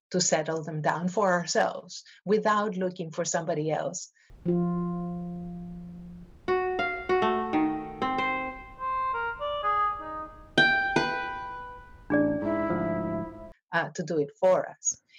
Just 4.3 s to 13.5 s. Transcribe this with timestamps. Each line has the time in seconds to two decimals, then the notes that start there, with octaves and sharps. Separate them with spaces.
4.46 F3 F4
6.48 F#4
6.79 F5
7.09 F#4
7.22 A3
7.53 D#3
8.02 C4
8.18 C5
8.80 C5
9.13 A#4
9.40 D5
9.63 G#4
10.01 D#4
10.58 G5
10.96 B4
12.10 A1 D4 G#4 D5
12.42 G#2 E4
12.70 D2 G#2 F3